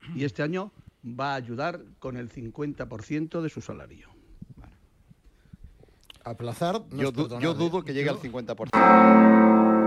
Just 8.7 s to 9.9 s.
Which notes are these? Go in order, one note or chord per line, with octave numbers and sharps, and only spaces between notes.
A2 F#3 C4 D#4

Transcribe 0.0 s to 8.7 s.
y este año va a ayudar con el 50% de su salario. Aplazar. no Yo, du- yo dudo que llegue Yo- al 50%.